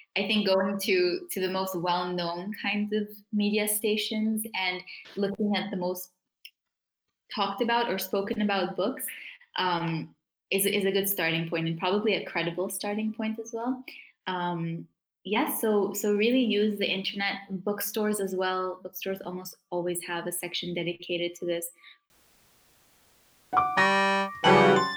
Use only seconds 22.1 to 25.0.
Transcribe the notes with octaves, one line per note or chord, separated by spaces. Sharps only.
F#5 D6
G3 C#6 A#6
C#3 E3 F#3 G3 F#5 A5
C6 A6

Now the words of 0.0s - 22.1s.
I think going to to the most well-known kinds of media stations and looking at the most talked about or spoken about books um, is is a good starting point and probably a credible starting point as well. Um, yes, so so really use the internet bookstores as well. Bookstores almost always have a section dedicated to this